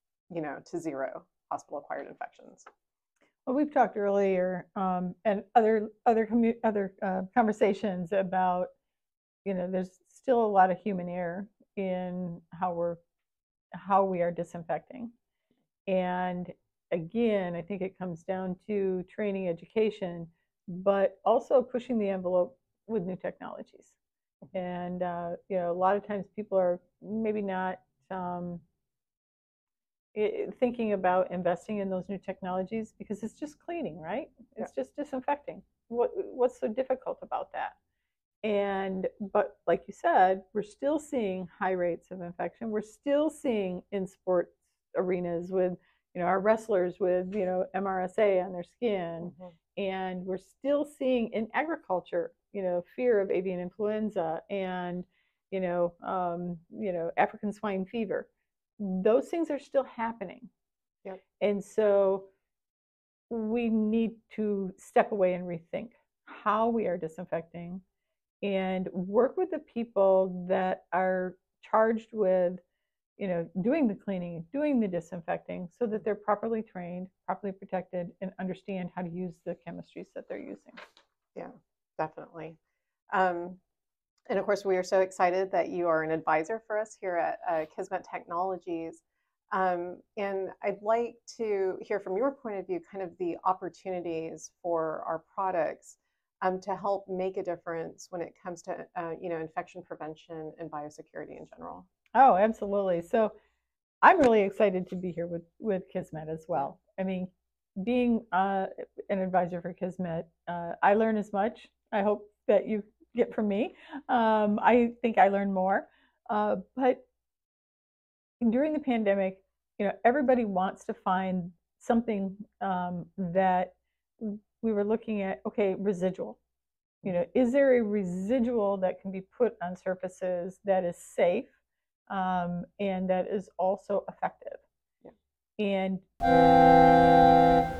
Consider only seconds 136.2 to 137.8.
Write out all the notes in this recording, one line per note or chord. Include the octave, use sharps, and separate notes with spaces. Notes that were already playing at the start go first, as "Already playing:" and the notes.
E3 C4 F5 G5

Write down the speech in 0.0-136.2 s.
you know, to zero hospital acquired infections. Well, we've talked earlier um, and other other commu- other uh, conversations about you know there's still a lot of human error in how we're how we are disinfecting, and again, I think it comes down to training, education, but also pushing the envelope with new technologies. And uh, you know, a lot of times people are maybe not. Um, thinking about investing in those new technologies because it's just cleaning, right? It's just disinfecting. What what's so difficult about that? And but like you said, we're still seeing high rates of infection. We're still seeing in sports arenas with you know our wrestlers with you know MRSA on their skin, and we're still seeing in agriculture you know fear of avian influenza and you know um, you know African swine fever those things are still happening. Yep. And so we need to step away and rethink how we are disinfecting and work with the people that are charged with you know doing the cleaning doing the disinfecting so that they're properly trained properly protected and understand how to use the chemistries that they're using Yeah, definitely. Um, and of course, we are so excited that you are an advisor for us here at uh, Kismet Technologies. Um, and I'd like to hear from your point of view kind of the opportunities for our products um, to help make a difference when it comes to uh, you know infection prevention and biosecurity in general. oh absolutely so i'm really excited to be here with with kismet as well i mean being uh, an advisor for kismet uh, i learn as much i hope that you get from me. Um, i think i learn more. Uh, but during the pandemic you know everybody wants to find something um, that we were looking at okay residual. You know is there a residual that can be put on surfaces that is safe um, and that is also effective? Yeah. and